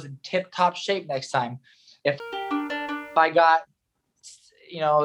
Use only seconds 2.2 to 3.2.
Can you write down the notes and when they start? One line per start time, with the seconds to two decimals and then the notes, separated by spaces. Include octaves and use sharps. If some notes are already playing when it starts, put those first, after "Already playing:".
Already playing: A#4
2.33 G4
2.51 D4
2.70 D4
2.89 D4